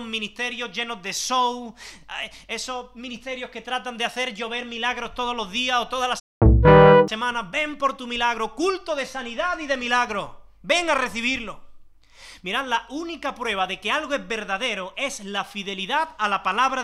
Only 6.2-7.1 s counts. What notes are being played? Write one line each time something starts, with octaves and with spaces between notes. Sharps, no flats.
B1 A2
D#3 G3 B4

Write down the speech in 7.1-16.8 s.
semanas. Ven por tu milagro, culto de sanidad y de milagro. Ven a recibirlo. Mirad, la única prueba de que algo es verdadero es la fidelidad a la palabra